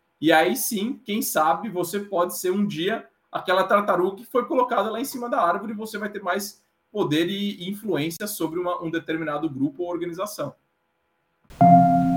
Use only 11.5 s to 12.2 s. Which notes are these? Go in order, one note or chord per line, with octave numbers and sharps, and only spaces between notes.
C#3 F3 C4 F5